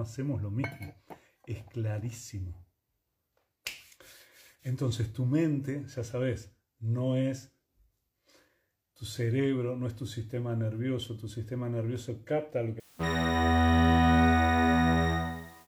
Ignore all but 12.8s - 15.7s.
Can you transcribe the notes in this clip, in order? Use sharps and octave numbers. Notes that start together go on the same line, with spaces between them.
E2 B3 A#6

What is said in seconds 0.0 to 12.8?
hacemos lo mismo. Es clarísimo. Entonces tu mente, ya sabes, no es tu cerebro, no es tu sistema nervioso. Tu sistema nervioso capta lo que